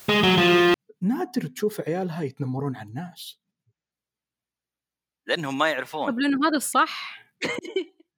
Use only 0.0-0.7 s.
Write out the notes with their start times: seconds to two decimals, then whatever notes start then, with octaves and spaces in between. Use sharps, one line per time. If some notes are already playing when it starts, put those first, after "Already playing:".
0.09 G#3
0.23 F#3
0.38 F3